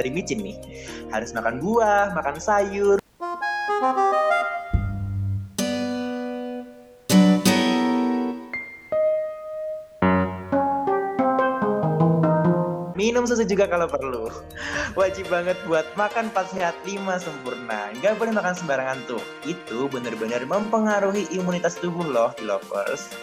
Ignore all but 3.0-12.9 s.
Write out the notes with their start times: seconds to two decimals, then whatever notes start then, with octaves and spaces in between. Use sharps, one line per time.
3.21 F4
3.41 G#5
3.69 G#4
3.82 C4
3.96 G4
4.12 D#5
4.30 F5
4.73 G2
5.58 B3 D5
7.09 F#3 D4 B4 D5
7.45 B3 E4 G4 A4 A#4 C#5
8.53 C7
8.92 D#5
10.02 F#2
10.52 C#4
10.87 G4
11.19 C4
11.39 C5
11.62 G#3
11.83 D#3
12.00 E3
12.23 D#4
12.45 F3